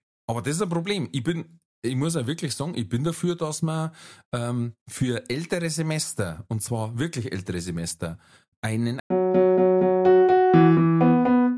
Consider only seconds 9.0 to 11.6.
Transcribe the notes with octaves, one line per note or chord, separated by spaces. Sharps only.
F#3
F#3
F#3
F#3
F#4
F#4
E3
E3
B3
B3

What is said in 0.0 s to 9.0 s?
Aber das ist ein Problem. Ich bin, ich muss ja wirklich sagen, ich bin dafür, dass man ähm, für ältere Semester, und zwar wirklich ältere Semester, einen